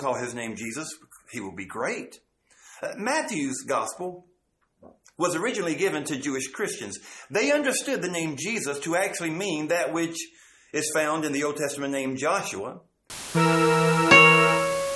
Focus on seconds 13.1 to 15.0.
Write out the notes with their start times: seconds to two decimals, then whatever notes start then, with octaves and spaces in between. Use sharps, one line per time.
13.34 E3 A#4 E6
14.11 C#5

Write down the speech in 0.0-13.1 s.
call his name Jesus, he will be great. Uh, Matthew's gospel was originally given to Jewish Christians. They understood the name Jesus to actually mean that which is found in the Old Testament name Joshua,